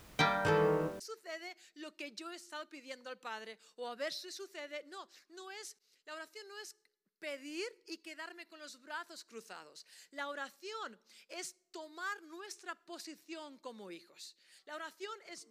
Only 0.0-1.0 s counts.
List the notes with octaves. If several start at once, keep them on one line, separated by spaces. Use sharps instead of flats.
G3 A#3 G5
D#3 E3 A4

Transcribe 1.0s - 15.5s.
sucede lo que yo he estado pidiendo al Padre o a ver si sucede. No, no es, la oración no es pedir y quedarme con los brazos cruzados. La oración es tomar nuestra posición como hijos. La oración es